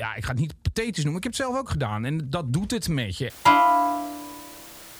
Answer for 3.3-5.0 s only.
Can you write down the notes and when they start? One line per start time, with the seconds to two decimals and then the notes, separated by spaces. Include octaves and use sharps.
3.45 D4 E4 B4 F5 C6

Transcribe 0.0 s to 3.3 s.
Ja, ik ga het niet pathetisch noemen. Ik heb het zelf ook gedaan. En dat doet het met je.